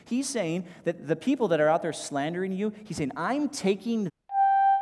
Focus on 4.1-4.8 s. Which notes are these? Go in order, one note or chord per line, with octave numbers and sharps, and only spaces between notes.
G5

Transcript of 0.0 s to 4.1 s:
He's saying that the people that are out there slandering you, he's saying, I'm taking